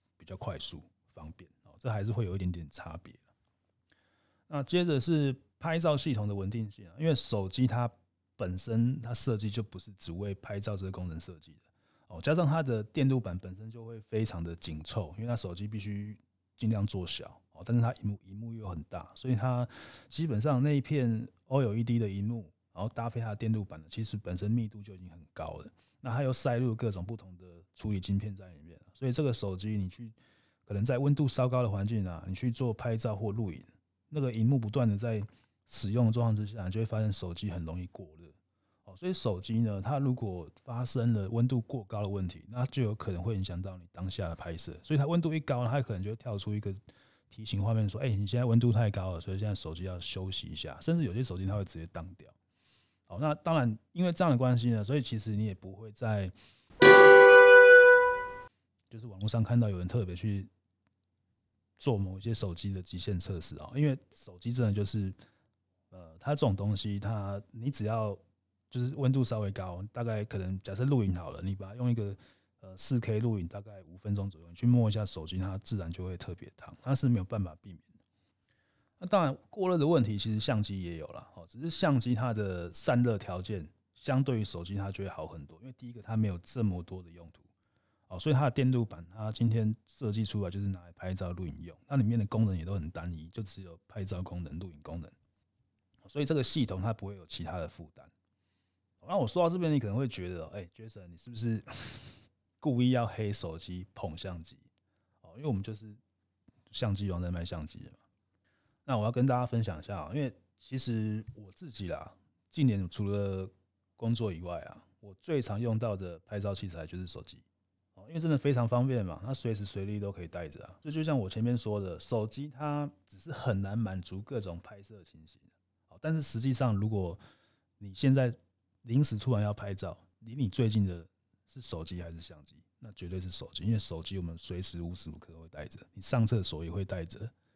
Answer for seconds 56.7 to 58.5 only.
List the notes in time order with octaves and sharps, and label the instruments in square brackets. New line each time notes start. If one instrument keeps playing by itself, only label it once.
[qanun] G4 C#5 [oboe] B4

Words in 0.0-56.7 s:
比较快速方便，哦，这还是会有一点点差别。那接着是。拍照系统的稳定性啊，因为手机它本身它设计就不是只为拍照这个功能设计的哦，加上它的电路板本身就会非常的紧凑，因为它手机必须尽量做小哦，但是它荧幕荧幕又很大，所以它 基本上那一片 OLED 的荧幕，然后搭配它的电路板呢，其实本身密度就已经很高了。那它又塞入各种不同的处理晶片在里面，所以这个手机你去可能在温度稍高的环境啊，你去做拍照或录影，那个荧幕不断的在使用的状况之下，你就会发现手机很容易过热，哦，所以手机呢，它如果发生了温度过高的问题，那就有可能会影响到你当下的拍摄。所以它温度一高，它可能就会跳出一个提醒画面，说：“哎，你现在温度太高了，所以现在手机要休息一下。”甚至有些手机它会直接当掉。好，那当然，因为这样的关系呢，所以其实你也不会在